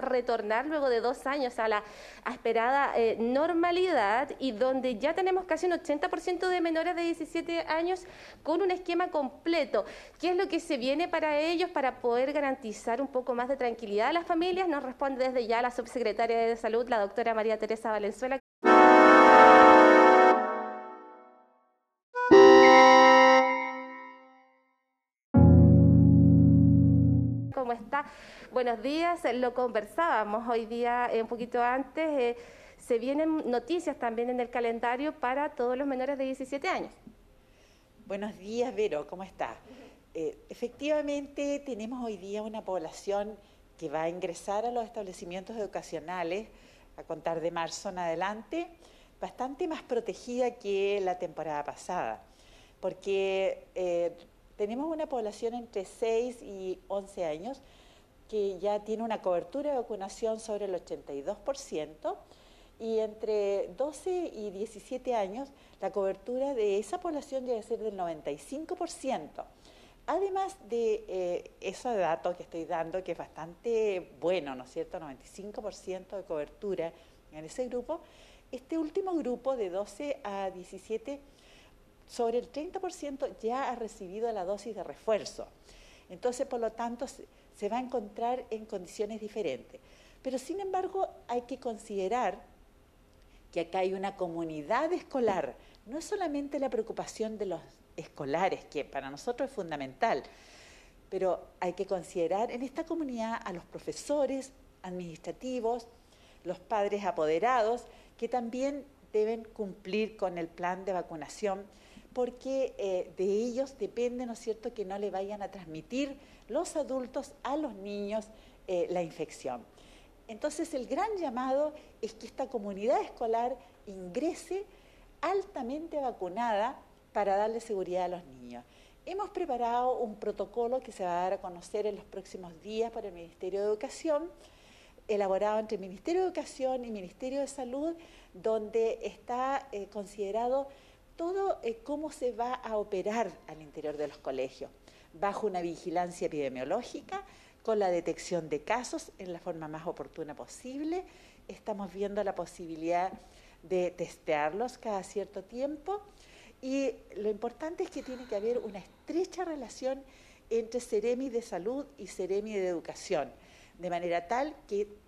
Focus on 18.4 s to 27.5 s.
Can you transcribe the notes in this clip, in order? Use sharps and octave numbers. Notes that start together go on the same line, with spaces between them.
A3 B3 C4 D#4 F#4 A4
B4
C4 E4 G4 A#5 B5
C7 C#7
F2 A#2 E3 G#3 B3 C#4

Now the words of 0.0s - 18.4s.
retornar luego de dos años a la esperada normalidad y donde ya tenemos casi un 80% de menores de 17 años con un esquema completo. ¿Qué es lo que se viene para ellos para poder garantizar un poco más de tranquilidad a las familias? Nos responde desde ya la subsecretaria de Salud, la doctora María Teresa Valenzuela.